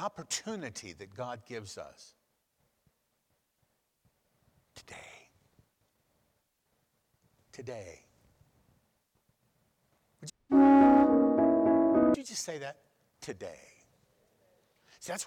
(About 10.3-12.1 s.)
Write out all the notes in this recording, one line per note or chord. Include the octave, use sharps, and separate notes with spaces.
C#4 D#4 F#4
B3 D#4
A#3 C#4
C#4 E4
C#4 E4
B3 D#4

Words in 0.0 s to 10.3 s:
opportunity that God gives us today. Today. Would